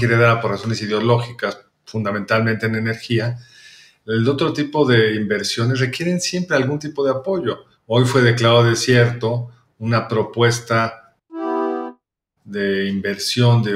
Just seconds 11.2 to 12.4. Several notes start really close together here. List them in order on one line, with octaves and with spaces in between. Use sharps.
E4 G4 B3